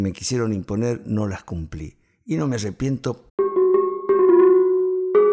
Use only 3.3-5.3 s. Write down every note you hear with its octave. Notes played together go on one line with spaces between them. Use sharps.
G4
F#4
G4
G4
F#4
F4
F#4
G#4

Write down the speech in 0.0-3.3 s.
me quisieron imponer no las cumplí y no me arrepiento